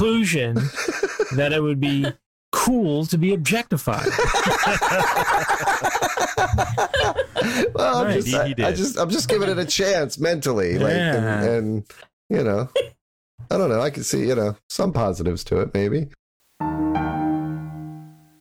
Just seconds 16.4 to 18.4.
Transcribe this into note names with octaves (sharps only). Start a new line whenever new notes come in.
D#2 A5
D#3
D#2 G5
D#2